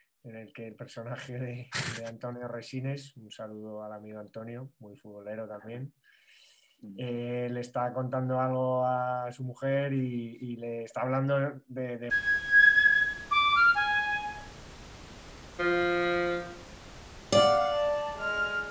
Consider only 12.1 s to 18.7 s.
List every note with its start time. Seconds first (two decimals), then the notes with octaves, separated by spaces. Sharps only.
12.11 G#6
13.31 D6
13.56 F6
13.75 G#5
15.59 F3
17.32 D5 F5 F#5
17.73 A5
18.16 G#3 F6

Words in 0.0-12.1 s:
en el que el personaje de, de Antonio Resines, un saludo al amigo Antonio, muy futbolero también, eh, le está contando algo a su mujer y, y le está hablando de, de